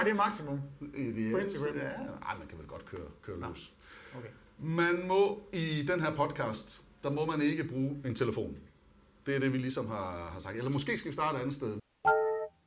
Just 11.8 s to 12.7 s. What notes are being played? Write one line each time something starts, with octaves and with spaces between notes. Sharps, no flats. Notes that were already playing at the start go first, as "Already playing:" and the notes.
A4 D#5 G5 A5 F6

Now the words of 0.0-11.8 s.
er det maksimum I de, på Instagram? Ja, ej, man kan vel godt køre, køre løs. Okay. Man må i den her podcast, der må man ikke bruge en telefon. Det er det, vi ligesom har, har sagt. Eller måske skal vi starte et andet sted.